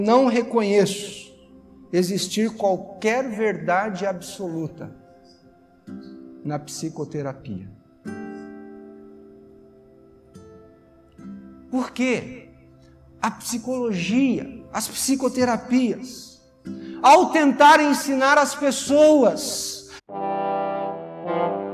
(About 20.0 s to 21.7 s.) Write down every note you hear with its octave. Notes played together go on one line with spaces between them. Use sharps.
E2 G2 E3 G3
G2 E3 F3